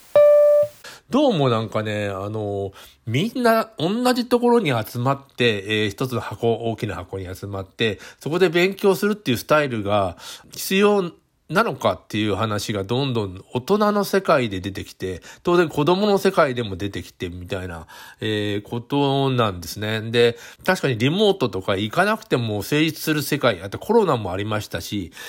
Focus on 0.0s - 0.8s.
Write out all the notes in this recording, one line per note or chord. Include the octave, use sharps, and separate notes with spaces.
D5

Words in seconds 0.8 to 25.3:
どうもなんかね、あの、みんな同じところに集まって、えー、一つの箱、大きな箱に集まって、そこで勉強するっていうスタイルが必要なのかっていう話がどんどん大人の世界で出てきて、当然子供の世界でも出てきてみたいな、えー、ことなんですね。で、確かにリモートとか行かなくても成立する世界、あとコロナもありましたし、